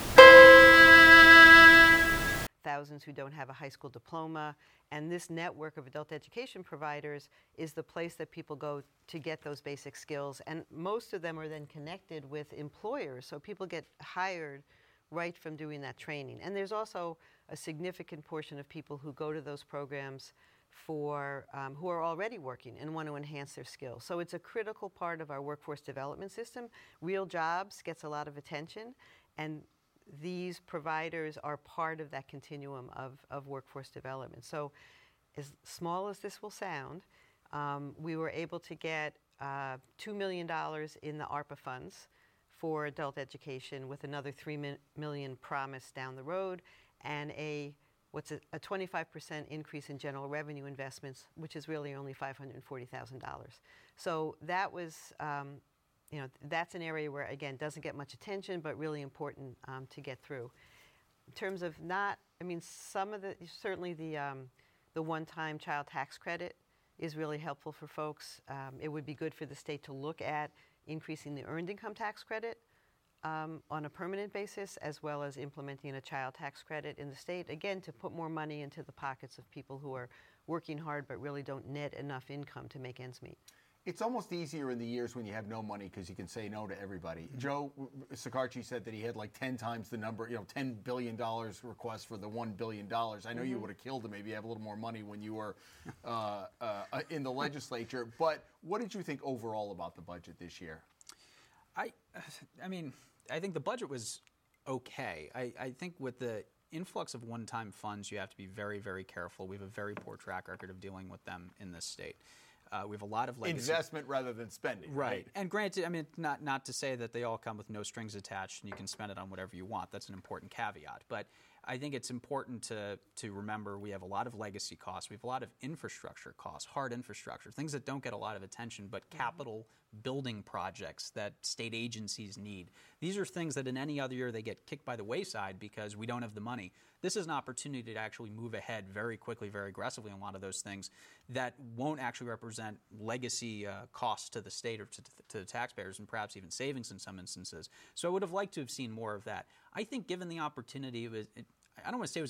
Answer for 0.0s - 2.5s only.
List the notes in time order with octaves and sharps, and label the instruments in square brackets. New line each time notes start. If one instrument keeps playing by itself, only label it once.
[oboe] E4 [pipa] C5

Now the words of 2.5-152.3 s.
thousands who don't have a high school diploma, and this network of adult education providers is the place that people go to get those basic skills. And most of them are then connected with employers, so people get hired right from doing that training. And there's also a significant portion of people who go to those programs for um, who are already working and want to enhance their skills. So it's a critical part of our workforce development system. Real jobs gets a lot of attention, and these providers are part of that continuum of, of workforce development. So, as small as this will sound, um, we were able to get uh, $2 million in the ARPA funds for adult education with another 3 mi- million promised down the road and a what's a, a 25% increase in general revenue investments, which is really only $540,000. So that was um, you know, that's an area where, again, doesn't get much attention, but really important um, to get through. In terms of not, I mean, some of the, certainly the, um, the one-time child tax credit is really helpful for folks. Um, it would be good for the state to look at increasing the earned income tax credit um, on a permanent basis, as well as implementing a child tax credit in the state, again, to put more money into the pockets of people who are working hard but really don't net enough income to make ends meet. It's almost easier in the years when you have no money because you can say no to everybody. Mm-hmm. Joe Shekarchi said that he had like 10 times the number, you know, $10 billion request for the $1 billion. I know mm-hmm. you would have killed him maybe you have a little more money when you were uh, uh, in the legislature. But what did you think overall about the budget this year? I, I mean, I think the budget was okay. I, I think with the influx of one time funds, you have to be very, very careful. We have a very poor track record of dealing with them in this state. Uh, we have a lot of legacy. investment rather than spending. Right. right. And granted, I mean, not not to say that they all come with no strings attached and you can spend it on whatever you want. That's an important caveat. But I think it's important to, to remember we have a lot of legacy costs. We have a lot of infrastructure costs, hard infrastructure, things that don't get a lot of attention, but mm-hmm. capital building projects that state agencies need. These are things that in any other year they get kicked by the wayside because we don't have the money. This is an opportunity to actually move ahead very quickly, very aggressively on a lot of those things that won't actually represent legacy uh, costs to the state or to, to the taxpayers and perhaps even savings in some instances. So I would have liked to have seen more of that. I think given the opportunity, it was, it, I don't want to say it was